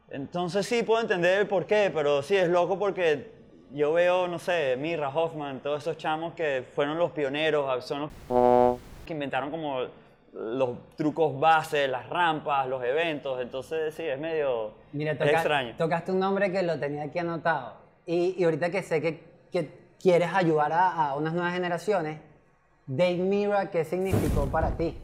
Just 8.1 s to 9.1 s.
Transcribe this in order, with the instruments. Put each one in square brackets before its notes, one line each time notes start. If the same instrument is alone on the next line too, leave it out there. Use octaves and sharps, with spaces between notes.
[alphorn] B2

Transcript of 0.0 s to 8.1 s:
Entonces sí puedo entender el por qué, pero sí es loco porque yo veo, no sé, Mirra, Hoffman, todos esos chamos que fueron los pioneros, son los